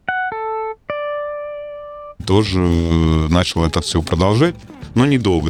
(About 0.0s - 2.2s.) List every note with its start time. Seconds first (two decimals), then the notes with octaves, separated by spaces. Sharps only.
0.09 F#5
0.32 A4
0.90 D5